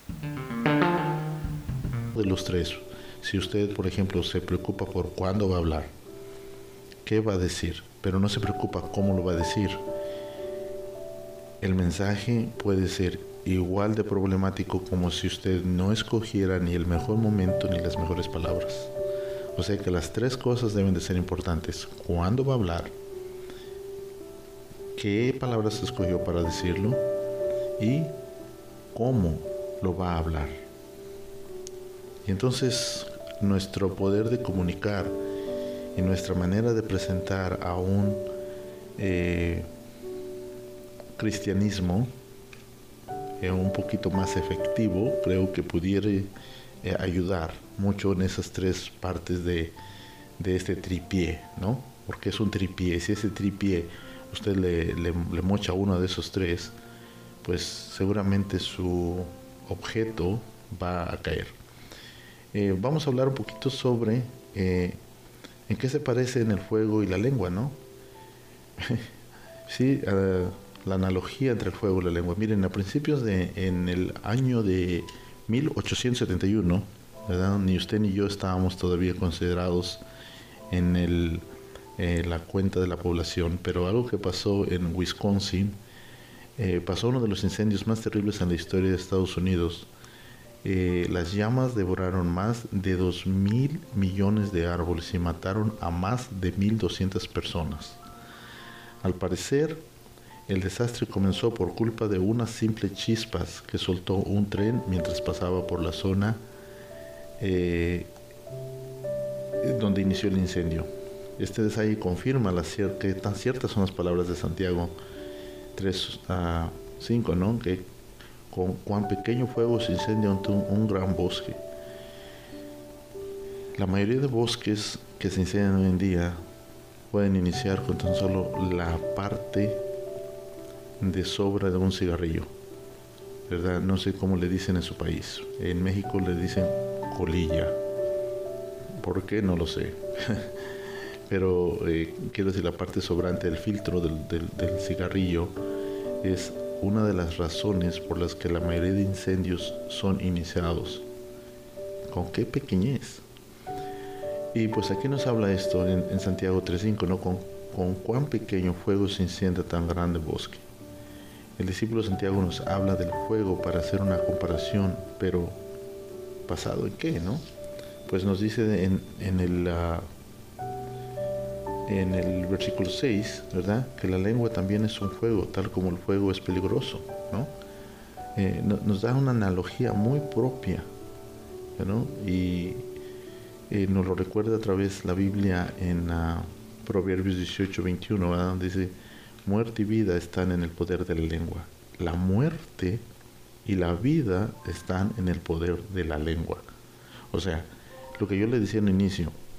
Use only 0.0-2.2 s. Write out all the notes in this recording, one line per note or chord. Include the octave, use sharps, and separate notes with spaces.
D#3
D3
C3
A#2
D3
F3
D#3
D3
C3
C3
A#2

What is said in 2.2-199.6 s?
de los tres, si usted, por ejemplo, se preocupa por cuándo va a hablar, qué va a decir, pero no se preocupa cómo lo va a decir, el mensaje puede ser igual de problemático como si usted no escogiera ni el mejor momento ni las mejores palabras. O sea que las tres cosas deben de ser importantes. ¿Cuándo va a hablar? ¿Qué palabras escogió para decirlo? Y cómo lo va a hablar. Y entonces nuestro poder de comunicar y nuestra manera de presentar a un eh, cristianismo un poquito más efectivo, creo que pudiera eh, ayudar mucho en esas tres partes de, de, este tripié, ¿no? Porque es un tripié, si ese tripié usted le, mocha uno de esos tres, pues seguramente su objeto va a caer. Eh, vamos a hablar un poquito sobre eh, en qué se parece en el fuego y la lengua, ¿no? sí, uh, la analogía entre el fuego y la lengua. Miren, a principios de, en el año de 1871, ¿verdad? ni usted ni yo estábamos todavía considerados en el, eh, la cuenta de la población, pero algo que pasó en Wisconsin, eh, pasó uno de los incendios más terribles en la historia de Estados Unidos. Eh, las llamas devoraron más de 2 mil millones de árboles y mataron a más de 1.200 personas. Al parecer, el desastre comenzó por culpa de unas simples chispas que soltó un tren mientras pasaba por la zona eh, donde inició el incendio. Este detalle confirma la que tan ciertas son las palabras de Santiago 3 a 5, ¿no? que con cuán pequeño fuego se incendia un, un gran bosque. La mayoría de bosques que se incendian hoy en día pueden iniciar con tan solo la parte de sobra de un cigarrillo. ¿Verdad? No sé cómo le dicen en su país. En México le dicen colilla. ¿Por qué? No lo sé. Pero eh, quiero decir, la parte sobrante del filtro del, del, cigarrillo es una de las razones por las que la mayoría de incendios son iniciados. ¿Con qué pequeñez? Y pues aquí nos habla esto en, Santiago 3.5, ¿no? Con, con cuán pequeño fuego se incendia tan grande bosque. El discípulo Santiago nos habla del fuego para hacer una comparación, pero ¿basado en qué, no? Pues nos dice en, el, uh, en el versículo 6, ¿verdad? Que la lengua también es un fuego, tal como el fuego es peligroso, ¿no? Eh, nos da una analogía muy propia, ¿no? Y eh, nos lo recuerda a través la Biblia en uh, Proverbios 18, 21, ¿verdad? Dice Muerte y vida están en el poder de la lengua. La muerte y la vida están en el poder de la lengua. O sea, lo que yo le decía al inicio,